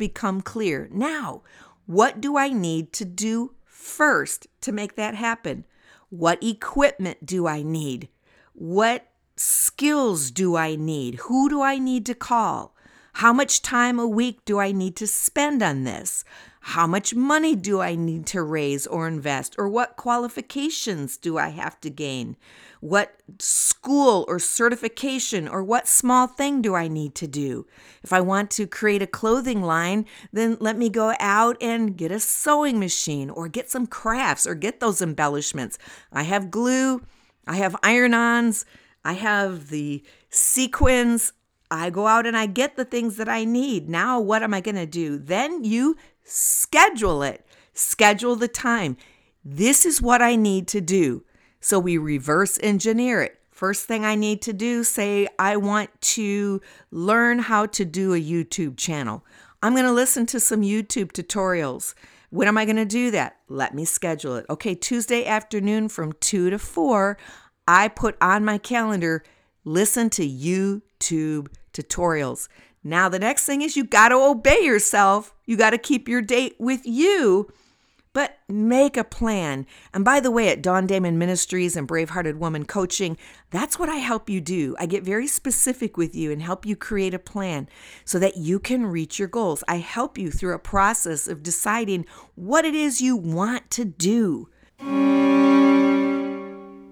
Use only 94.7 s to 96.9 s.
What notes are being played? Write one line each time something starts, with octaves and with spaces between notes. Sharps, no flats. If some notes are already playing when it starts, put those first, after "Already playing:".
G3 C#4